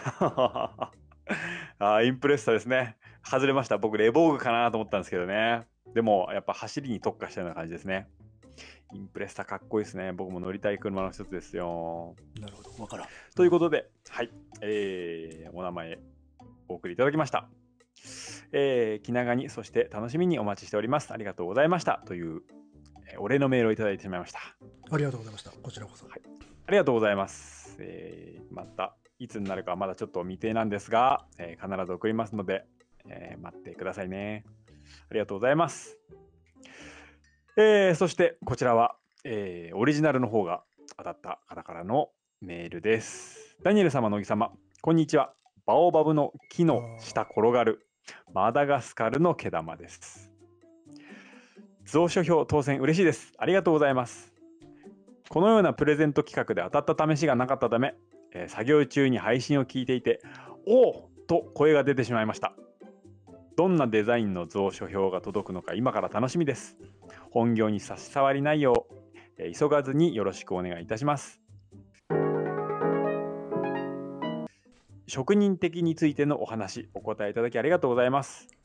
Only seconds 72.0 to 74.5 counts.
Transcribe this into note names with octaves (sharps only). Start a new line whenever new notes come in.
D#3 G#3 C#4 F#4 A#4
C#5
A#4
F#4
G#4
G#4
E3 G#3 C#4 G#4 A#4
C#5
D#5
C#3 F#3 C#4 E4 G#4
G#5
A#5
E3 A#3 D#4 B5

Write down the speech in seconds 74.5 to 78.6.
職人的についてのお話、お答えいただきありがとうございます。